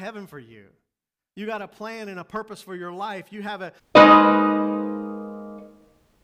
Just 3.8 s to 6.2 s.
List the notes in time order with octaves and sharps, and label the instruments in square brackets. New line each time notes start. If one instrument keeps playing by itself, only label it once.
[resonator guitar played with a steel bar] G#3 A#3 D#4 B4 C5 D#5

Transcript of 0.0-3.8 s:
heaven for you. You got a plan and a purpose for your life. You have a